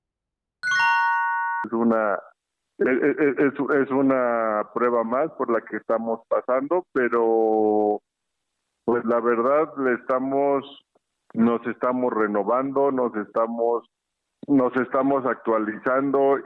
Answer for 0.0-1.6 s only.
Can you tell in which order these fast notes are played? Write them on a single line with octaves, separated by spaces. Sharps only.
F#6 C7 C#6 A#6 A#5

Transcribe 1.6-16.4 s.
es una es, es, una prueba más por la que estamos pasando pero pues la verdad le estamos nos estamos renovando nos estamos nos estamos actualizando